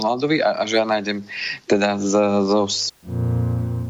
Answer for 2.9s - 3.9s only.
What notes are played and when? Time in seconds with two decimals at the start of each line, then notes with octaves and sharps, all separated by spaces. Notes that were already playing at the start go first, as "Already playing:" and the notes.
3.06 F2 A#2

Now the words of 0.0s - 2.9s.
Ronaldovi a, a že ja nájdem teda z, z,